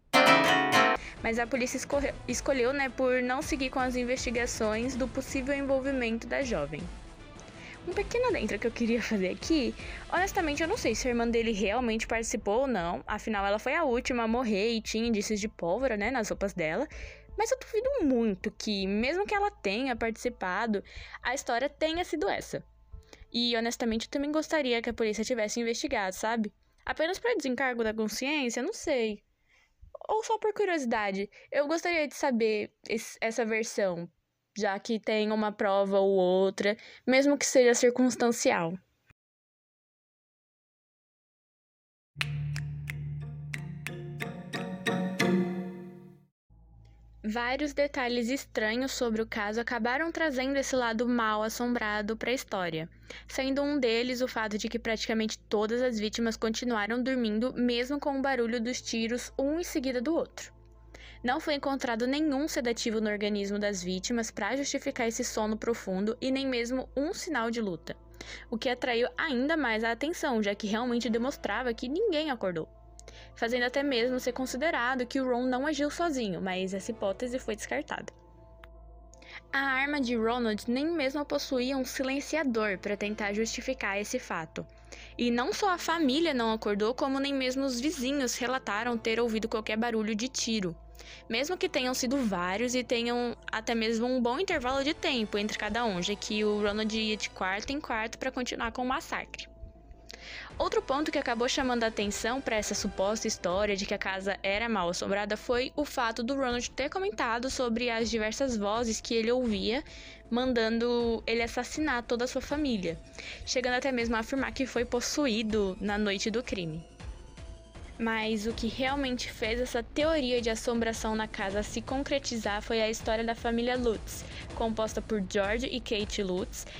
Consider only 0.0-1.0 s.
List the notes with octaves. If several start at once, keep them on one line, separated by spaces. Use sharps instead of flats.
F#3 A3 C4 D4 F4
C#3 E3 D#4 A4 D5 E5
C#4 F4 F#4
A3 A#3 C4 F4 F#4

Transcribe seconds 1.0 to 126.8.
Mas a polícia escolheu né, por não seguir com as investigações do possível envolvimento da jovem. Um pequeno adentro que eu queria fazer aqui, honestamente eu não sei se a irmã dele realmente participou ou não, afinal ela foi a última a morrer e tinha indícios de pólvora, né, nas roupas dela. Mas eu duvido muito que, mesmo que ela tenha participado, a história tenha sido essa. E honestamente eu também gostaria que a polícia tivesse investigado, sabe? Apenas para desencargo da consciência, não sei. Ou só por curiosidade, eu gostaria de saber esse, essa versão já que tem uma prova ou outra, mesmo que seja circunstancial. Vários detalhes estranhos sobre o caso acabaram trazendo esse lado mal assombrado para a história, sendo um deles o fato de que praticamente todas as vítimas continuaram dormindo, mesmo com o barulho dos tiros um em seguida do outro. Não foi encontrado nenhum sedativo no organismo das vítimas para justificar esse sono profundo e nem mesmo um sinal de luta, o que atraiu ainda mais a atenção, já que realmente demonstrava que ninguém acordou. Fazendo até mesmo ser considerado que o Ron não agiu sozinho, mas essa hipótese foi descartada. A arma de Ronald nem mesmo possuía um silenciador para tentar justificar esse fato. E não só a família não acordou, como nem mesmo os vizinhos relataram ter ouvido qualquer barulho de tiro. Mesmo que tenham sido vários e tenham até mesmo um bom intervalo de tempo entre cada um, já que o Ronald ia de quarto em quarto para continuar com o massacre. Outro ponto que acabou chamando a atenção para essa suposta história de que a casa era mal assombrada foi o fato do Ronald ter comentado sobre as diversas vozes que ele ouvia, mandando ele assassinar toda a sua família, chegando até mesmo a afirmar que foi possuído na noite do crime. Mas o que realmente fez essa teoria de assombração na casa se concretizar foi a história da família Lutz, composta por George e Kate Lutz,